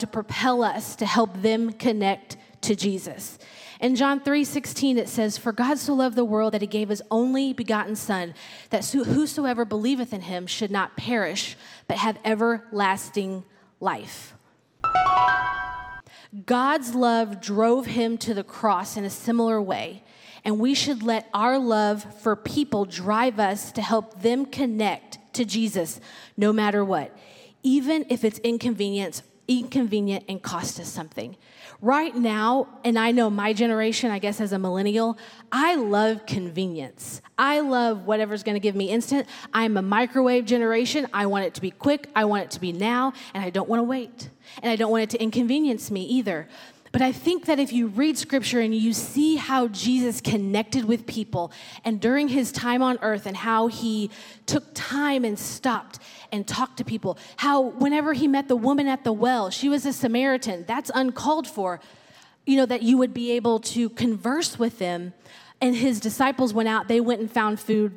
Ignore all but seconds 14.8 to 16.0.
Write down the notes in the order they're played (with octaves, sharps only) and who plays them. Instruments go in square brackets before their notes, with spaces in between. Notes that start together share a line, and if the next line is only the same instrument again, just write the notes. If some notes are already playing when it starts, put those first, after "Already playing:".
[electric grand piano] E6
F#5
C#6
B5
G6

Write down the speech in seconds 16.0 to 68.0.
God's love drove him to the cross in a similar way, and we should let our love for people drive us to help them connect to Jesus no matter what, even if it's inconvenience, inconvenient and cost us something. Right now, and I know my generation, I guess as a millennial, I love convenience. I love whatever's gonna give me instant. I'm a microwave generation. I want it to be quick, I want it to be now, and I don't wanna wait and I don't want it to inconvenience me either. But I think that if you read scripture and you see how Jesus connected with people and during his time on earth and how he took time and stopped and talked to people, how whenever he met the woman at the well, she was a Samaritan, that's uncalled for, you know, that you would be able to converse with them and his disciples went out, they went and found food.